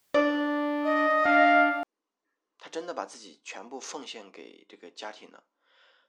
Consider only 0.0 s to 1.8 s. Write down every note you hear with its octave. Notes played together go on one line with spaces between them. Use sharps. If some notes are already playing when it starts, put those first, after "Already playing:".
D4 D5
D#5 D#6
D4 F5